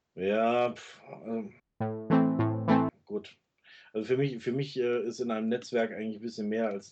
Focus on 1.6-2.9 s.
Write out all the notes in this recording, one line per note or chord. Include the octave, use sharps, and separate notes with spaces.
A2
E3 A3 C4
A2
E3 A3 C4